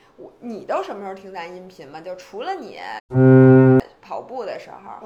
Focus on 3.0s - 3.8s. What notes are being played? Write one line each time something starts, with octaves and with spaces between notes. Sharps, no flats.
C3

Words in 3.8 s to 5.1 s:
跑步的时候。